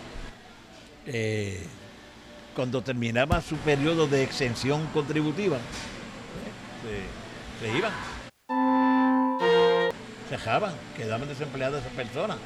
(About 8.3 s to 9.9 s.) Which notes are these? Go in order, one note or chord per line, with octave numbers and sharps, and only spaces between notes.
C4 A5 B5
F3 A#4 C5 A#5